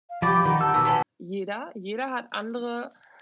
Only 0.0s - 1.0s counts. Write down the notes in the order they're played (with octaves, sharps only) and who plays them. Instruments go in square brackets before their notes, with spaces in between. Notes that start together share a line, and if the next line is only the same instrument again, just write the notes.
[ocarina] F5
[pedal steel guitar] F3 D5 [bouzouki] F#4 G4 [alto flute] B5 [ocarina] D6
[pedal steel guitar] D#3 [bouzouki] D#4 [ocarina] F#5
[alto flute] A5 [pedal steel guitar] E6
[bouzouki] B2 B3 [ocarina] G#5
[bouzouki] B3 C#4 F#4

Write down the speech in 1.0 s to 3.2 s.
Jeder. Jeder hat andere